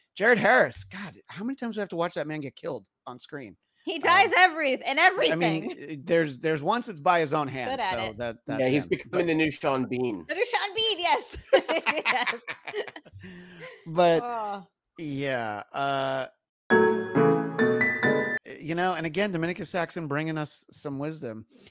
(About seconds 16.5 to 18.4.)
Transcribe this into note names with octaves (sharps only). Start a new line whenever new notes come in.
A2 F#3 A3 G#6
C#3 E3 A3
B2 A3 A6
B6
D3 G#3 B3 A6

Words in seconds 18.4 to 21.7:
you know, and again, Dominica Saxon bringing us some wisdom.